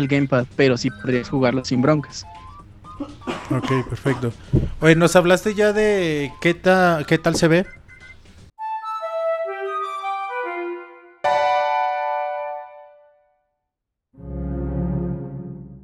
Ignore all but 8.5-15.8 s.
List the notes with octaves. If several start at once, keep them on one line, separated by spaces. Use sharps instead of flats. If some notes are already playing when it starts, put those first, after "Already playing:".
A5
E6
E5
G4
D#6
D6
G5
B4
F4
D5 F#5 A5 B5
C2 C#3 F3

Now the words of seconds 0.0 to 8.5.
el gamepad, pero sí podrías jugarlo sin broncas. Ok, perfecto. Oye, ¿nos hablaste ya de qué, ta- qué tal se ve?